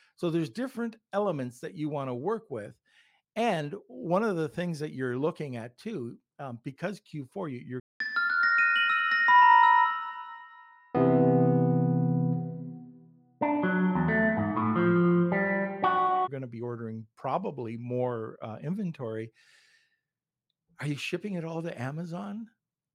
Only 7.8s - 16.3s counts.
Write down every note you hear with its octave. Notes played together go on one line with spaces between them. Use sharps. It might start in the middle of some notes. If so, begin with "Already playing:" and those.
A6
F6
F#6
A#6
D#7
F#7
E6
A#6
B5
A#5
E6
C3 E3 B3
D4
F#3
E2
A3
G#2
A2
F3
G3
F#4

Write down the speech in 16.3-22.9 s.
going to be ordering probably more uh, inventory. Are you shipping it all to Amazon?